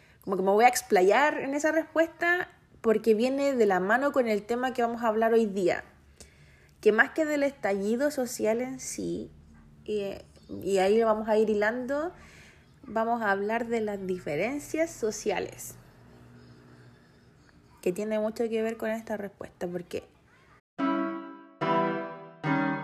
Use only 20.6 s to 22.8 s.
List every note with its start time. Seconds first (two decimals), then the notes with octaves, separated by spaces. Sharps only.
20.78 G3 C#4 E4
21.61 E3 G3 B3 E4
22.44 D#3 G3 C#4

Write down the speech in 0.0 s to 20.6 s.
como que me voy a explayar en esa respuesta porque viene de la mano con el tema que vamos a hablar hoy día, que más que del estallido social en sí, y, y ahí vamos a ir hilando, vamos a hablar de las diferencias sociales, que tiene mucho que ver con esta respuesta, porque